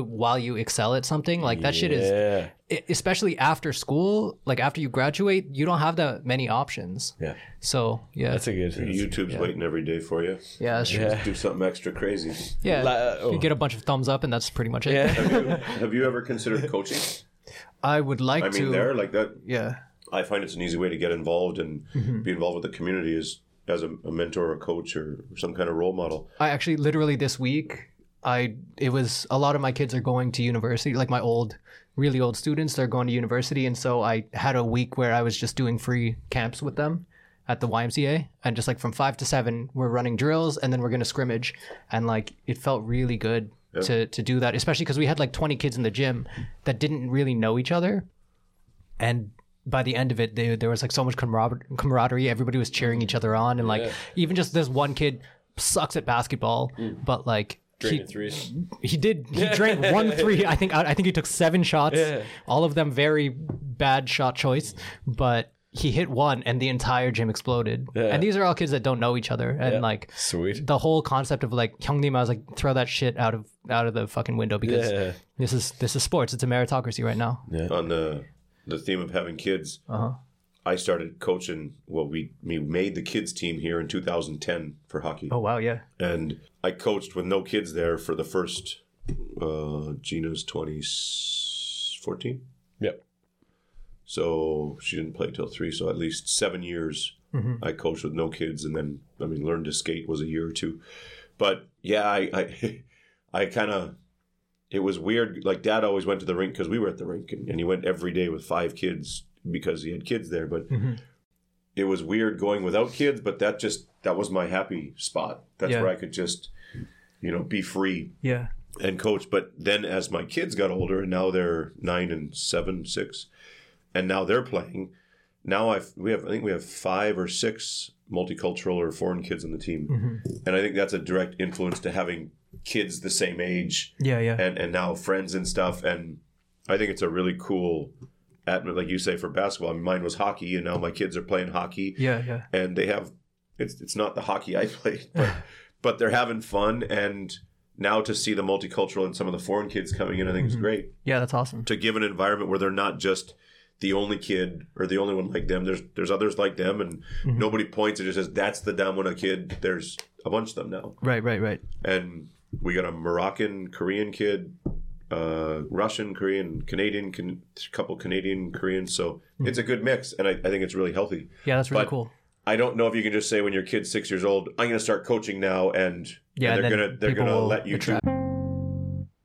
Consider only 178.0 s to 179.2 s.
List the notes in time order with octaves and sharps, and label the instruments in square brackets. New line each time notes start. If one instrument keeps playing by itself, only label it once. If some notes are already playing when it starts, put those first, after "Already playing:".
[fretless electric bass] F#1 C4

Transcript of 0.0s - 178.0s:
while you excel at something like that shit is Yeah. especially after school like after you graduate you don't have that many options Yeah. so yeah That's a good. YouTube's waiting every day for you. yeah that's true. Yeah. Do something extra crazy. yeah La- oh. you get a bunch of thumbs up and that's pretty much it Yeah. Have you, have you ever considered coaching? I would like I to mean, there like that. yeah I find it's an easy way to get involved and Mm-hmm. be involved with the community is as a, a mentor or a coach or some kind of role model. I actually literally this week I it was a lot of my kids are going to university like my old really old students they're going to university and so I had a week where I was just doing free camps with them at the YMCA and just like from 5 to 7 we're running drills and then we're going to scrimmage and like it felt really good to to do that especially cuz we had like 20 kids in the gym that didn't really know each other and by the end of it they, there was like so much camarader- camaraderie everybody was cheering each other on and like even just this one kid sucks at basketball mm. but like he, threes. he did he drank one three i think I, I think he took seven shots Yeah. all of them very bad shot choice but he hit one and the entire gym exploded Yeah. and these are all kids that don't know each other and like Sweet. the whole concept of like Hyungnim, I was like throw that shit out of out of the fucking window because Yeah. this is this is sports it's a meritocracy right now Yeah. On the the theme of having kids, Uh-huh. I started coaching. Well, we we made the kids team here in 2010 for hockey. oh wow yeah and I coached with no kids there for the first uh, Gina's 2014. Yep. So she didn't play till three. So at least seven years I coached with no kids, and then I mean learned to skate was a year or two. But yeah, I I, I kind of it was weird. Like Dad always went to the rink because we were at the rink, and, and he went every day with five kids because he had kids there. But mm-hmm. it was weird going without kids. But that just that was my happy spot. That's Yeah. where I could just you know be free yeah and coach. But then as my kids got older, and now they're nine and seven, six, and now they're playing. Now I've we have I think we have five or six multicultural or foreign kids on the team, mm-hmm. and I think that's a direct influence to having kids the same age yeah yeah and and now friends and stuff. And I think it's a really cool atmosphere, like you say, for basketball. I mean, mine was hockey, and now my kids are playing hockey yeah yeah and they have it's it's not the hockey I played, but but they're having fun and now to see the multicultural and some of the foreign kids coming in, I think is mm-hmm. great. yeah that's awesome To give an environment where they're not just the only kid or the only one like them. There's there's others like them, and mm-hmm. nobody points. It just says that's the dumb one. A kid. There's a bunch of them now, right right right and we got a Moroccan Korean kid, uh, Russian Korean, Canadian, can, couple Canadian Koreans. So it's a good mix, and I, I think it's really healthy. yeah that's really But cool I don't know if you can just say when your kid's six years old, I'm going to start coaching now, and Yeah, and they're gonna they're gonna let you attract-